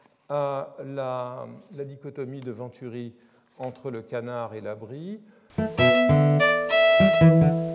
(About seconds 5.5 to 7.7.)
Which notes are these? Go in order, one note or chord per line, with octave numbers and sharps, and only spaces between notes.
A3
B2 E5
D3
D5
E5
G3
E3
D3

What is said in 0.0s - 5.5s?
à la dichotomie de Venturi entre le canard et l'abri,